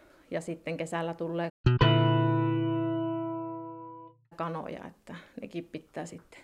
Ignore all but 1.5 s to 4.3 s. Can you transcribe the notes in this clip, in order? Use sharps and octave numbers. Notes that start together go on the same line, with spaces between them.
B2
A#2 D3 E4 B4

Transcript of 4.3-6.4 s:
kanoja, että nekin pitää sitten